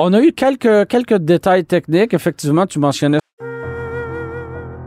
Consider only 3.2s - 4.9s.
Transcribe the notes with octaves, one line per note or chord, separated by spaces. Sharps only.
C3 A#4
E1
C3
E3
E3
E1